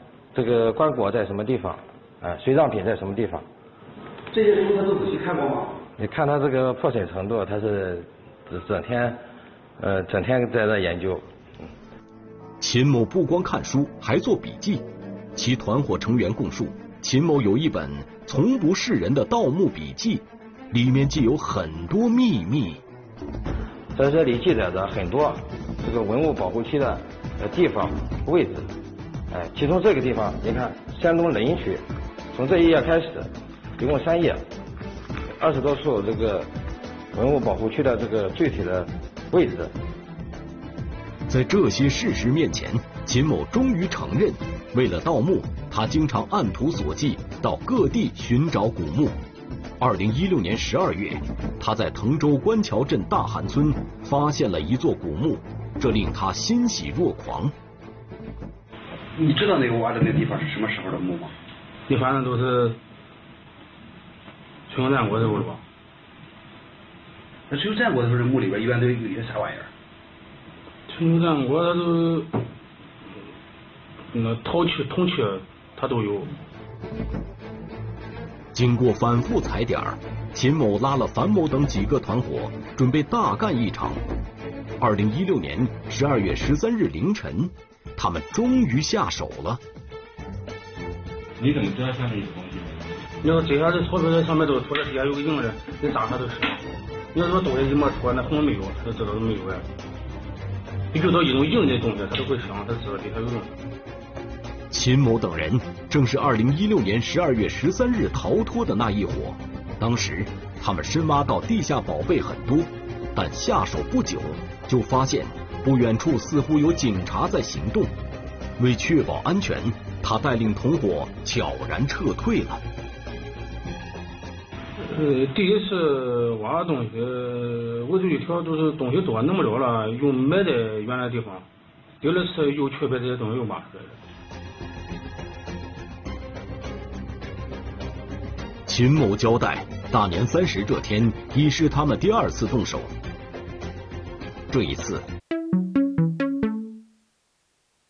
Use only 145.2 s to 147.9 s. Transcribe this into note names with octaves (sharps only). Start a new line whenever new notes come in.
E4
F#3
C#4
E3
C#4
A3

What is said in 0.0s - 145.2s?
这个棺椁在什么地方？啊，随葬品在什么地方？这些书他都仔细看过吗？你看他这个破损程度，他是整天呃整天在那研究。秦某不光看书，还做笔记。其团伙成员供述，秦某有一本从不示人的盗墓笔记，里面既有很多秘密。在这里记载着很多这个文物保护区的呃地方位置，哎，其中这个地方，你看山东临朐区，从这一页开始，一共三页，二十多处这个文物保护区的这个具体的位置。在这些事实面前，秦某终于承认，为了盗墓，他经常按图索骥，到各地寻找古墓。二零一六年十二月，他在滕州官桥镇大韩村发现了一座古墓，这令他欣喜若狂。你知道那个挖的那地方是什么时候的墓吗？你反正都是春秋战国时候的吧？那春秋战国的时候，墓里边一般都有些啥玩意儿？春秋战国都那陶器、铜器，它都有。经过反复踩点儿，秦某拉了樊某等几个团伙，准备大干一场。二零一六年十二月十三日凌晨，他们终于下手了。你怎么知道下面有东西你要这下这钞票在上面都拖着，底下有个硬的，你打它都是。你要说东西一没拖，那什么没有，他就知道是没有呀。你遇到一种硬的东西，他都会想，他知道底下有东西。秦某等人正是二零一六年十二月十三日逃脱的那一伙。当时他们深挖到地下宝贝很多，但下手不久就发现不远处似乎有警察在行动。为确保安全，他带领同伙悄然撤退了。呃，第一次挖东西，我就一条就是东西多，弄不了了，又埋在原来地方。第二次又去把这些东西又挖出来了。秦某交代，大年三十这天已是他们第二次动手。这一次，